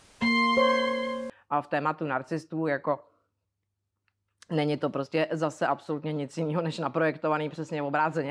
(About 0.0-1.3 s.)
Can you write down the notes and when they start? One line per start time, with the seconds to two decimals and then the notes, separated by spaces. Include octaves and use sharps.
0.22 A#3 C6
0.57 C5 C#5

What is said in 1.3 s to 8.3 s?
a v tématu narcistů, jako není to prostě zase absolutně nic jiného, než naprojektovaný přesně obráceně.